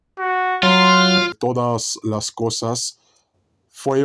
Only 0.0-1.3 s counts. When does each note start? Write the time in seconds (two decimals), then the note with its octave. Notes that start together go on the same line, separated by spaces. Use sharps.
0.19 F#4
0.63 F#3 F4 C6 F6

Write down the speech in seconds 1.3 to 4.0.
todas las cosas fue